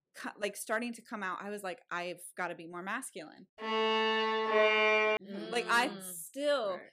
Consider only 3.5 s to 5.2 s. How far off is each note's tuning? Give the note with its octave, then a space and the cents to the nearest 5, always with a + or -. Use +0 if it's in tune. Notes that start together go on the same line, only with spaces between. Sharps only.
A3 +0
A3 -40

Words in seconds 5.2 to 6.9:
Like I Mm. still Right.